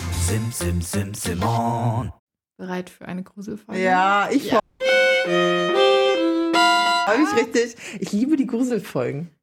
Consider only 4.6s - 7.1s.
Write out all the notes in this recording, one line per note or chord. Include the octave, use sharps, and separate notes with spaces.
C5 F#5
F3 D#5
G4 C5
E4
F5 B5